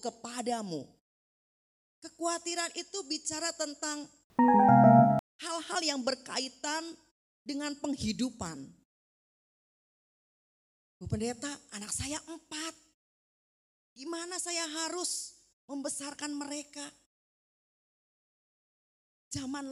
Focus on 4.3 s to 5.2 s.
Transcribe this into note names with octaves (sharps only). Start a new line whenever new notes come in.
B3 A#5
G#5
G#3
G5
C3 F5
A#3 E5
C#3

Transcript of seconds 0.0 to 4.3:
kepadamu. Kekhawatiran itu bicara tentang